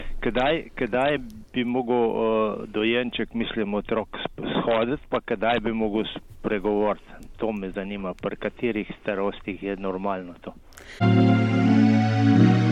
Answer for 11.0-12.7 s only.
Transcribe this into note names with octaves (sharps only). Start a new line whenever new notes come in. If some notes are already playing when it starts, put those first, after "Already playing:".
Already playing: A2 F#3 C4 F5
A2 A3 C#4 F#5
A#2 F#3 A#3 D#4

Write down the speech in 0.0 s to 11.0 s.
Kdaj, kdaj bi mogel uh, dojenček, mislim, otrok shoditi, pa kdaj bi mogel spregovoriti? To me zanima, pri katerih starostih je normalno to.